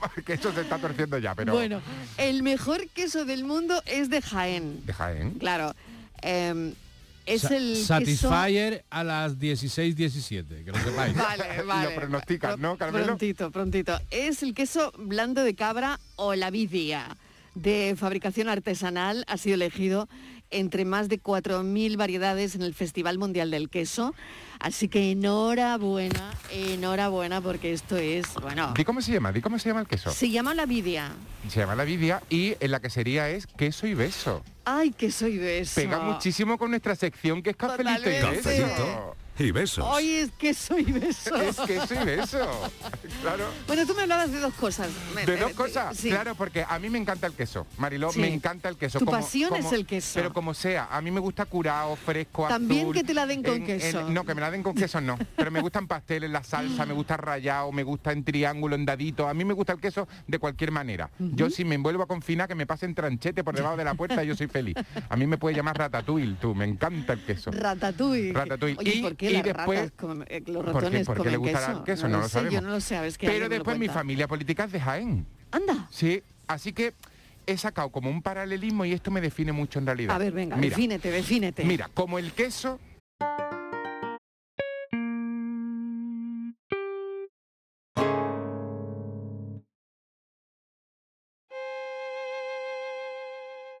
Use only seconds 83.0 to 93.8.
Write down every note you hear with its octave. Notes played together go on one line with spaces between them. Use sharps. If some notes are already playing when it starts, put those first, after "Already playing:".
D4
D5
F4
A#4
G5
A#3
C#5
A#3
G4
G#2 C#3 A3 A#3 C#4 G#4
C5 G#5